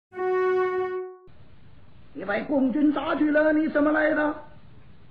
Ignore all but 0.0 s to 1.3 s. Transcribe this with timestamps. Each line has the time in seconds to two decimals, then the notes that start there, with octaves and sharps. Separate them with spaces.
0.15 F#4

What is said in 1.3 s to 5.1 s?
你把共军打去了，你怎么来的？